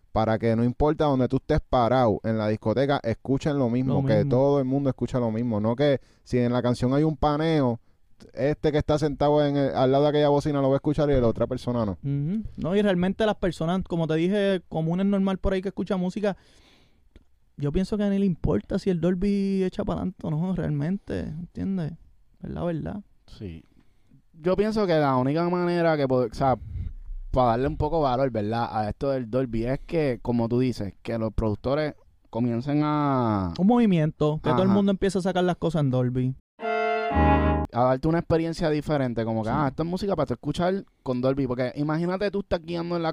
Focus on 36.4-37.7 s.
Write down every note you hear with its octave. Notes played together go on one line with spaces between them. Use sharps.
A3 F5
D#2 G#3 C#4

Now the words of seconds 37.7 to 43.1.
a darte una experiencia diferente, como que, Sí. ah, esto es música para escuchar con Dolby, porque imagínate tú estás guiando en la